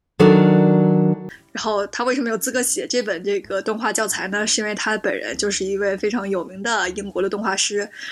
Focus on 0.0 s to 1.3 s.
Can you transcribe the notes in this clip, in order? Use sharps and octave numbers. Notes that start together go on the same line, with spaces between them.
D#3 F#3 D4 A4 A#4 D5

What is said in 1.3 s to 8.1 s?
然后他为什么有资格写这本这个动画教材呢？是因为他本人就是一位非常有名的英国的动画师，